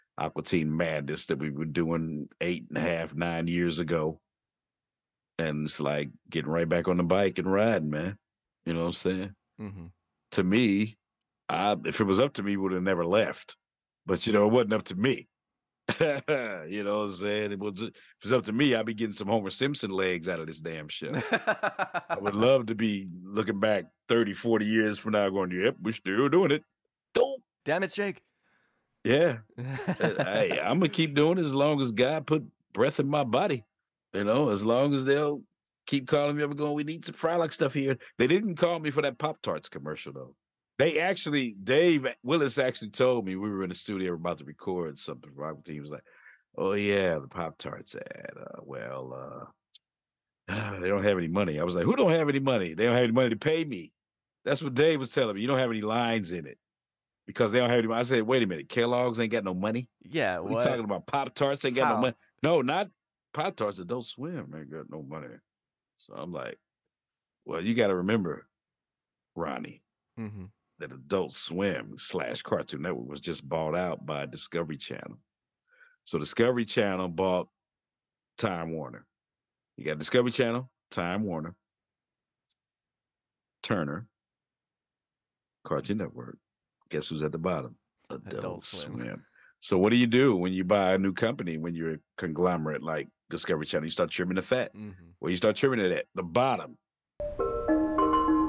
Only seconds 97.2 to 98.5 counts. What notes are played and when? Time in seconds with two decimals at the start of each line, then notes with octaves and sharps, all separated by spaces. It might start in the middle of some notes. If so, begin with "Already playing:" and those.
Already playing: D5
97.39 G4 A#4
97.68 D#4 D#5
97.98 G4 A#4 C6
98.13 C6
98.28 D#4